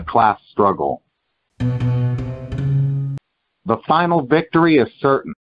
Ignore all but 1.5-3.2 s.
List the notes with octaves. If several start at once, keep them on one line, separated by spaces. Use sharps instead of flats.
B2
B2
C3
C3
C#3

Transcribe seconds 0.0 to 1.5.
class struggle.